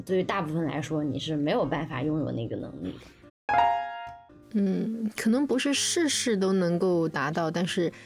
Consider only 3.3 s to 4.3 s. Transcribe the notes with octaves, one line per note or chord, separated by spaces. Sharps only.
F5 G#5 A#5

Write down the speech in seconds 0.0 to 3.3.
对于大部分来说，你是没有办法拥有那个能力的。